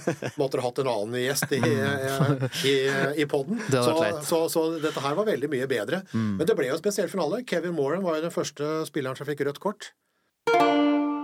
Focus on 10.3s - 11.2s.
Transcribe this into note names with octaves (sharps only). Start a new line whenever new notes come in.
A#4
F4
D4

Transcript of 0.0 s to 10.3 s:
måtte dere hatt en annen gjest i, i, i poden. Det Så, så, så dette her var veldig mye bedre. Men det ble jo en spesiell finale. Kevin Moran var jo den første spilleren som fikk rødt kort